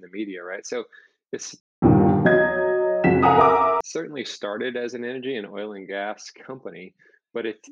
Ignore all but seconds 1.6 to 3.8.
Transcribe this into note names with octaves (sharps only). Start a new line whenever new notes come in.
G1 D#2 A#2 D3 D#3
F#3 D#5 G#6
F#1 F2 F#4 B6 E7
A4 F5 F#5 G#5 A#5 D#6
A#4 E5 A#5 D6 E6